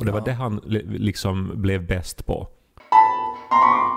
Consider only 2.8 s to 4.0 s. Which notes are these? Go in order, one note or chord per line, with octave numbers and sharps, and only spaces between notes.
A5 B5
A#5 C6
B5 C#6
C6 D6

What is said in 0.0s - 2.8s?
det var Ja. det han li- liksom blev bäst på.